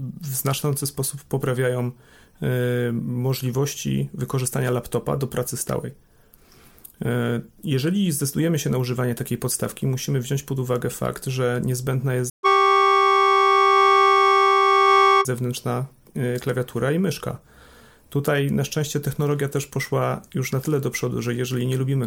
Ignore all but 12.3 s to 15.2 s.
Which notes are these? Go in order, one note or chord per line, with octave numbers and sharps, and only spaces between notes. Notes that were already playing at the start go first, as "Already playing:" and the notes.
G4 C#6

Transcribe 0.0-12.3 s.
w znaczący sposób poprawiają możliwości wykorzystania laptopa do pracy stałej. Jeżeli zdecydujemy się na używanie takiej podstawki, musimy wziąć pod uwagę fakt, że niezbędna jest